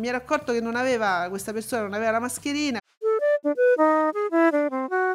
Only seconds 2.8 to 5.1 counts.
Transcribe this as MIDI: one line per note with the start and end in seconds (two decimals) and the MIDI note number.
3.03 3.18 69
3.20 3.35 74
3.44 3.52 62
3.57 3.74 71
3.78 4.10 63
4.14 4.27 68
4.31 4.49 64
4.52 4.68 62
4.71 4.89 60
4.90 5.12 66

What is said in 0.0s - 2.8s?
mi ero accorto che non aveva, questa persona non aveva la mascherina.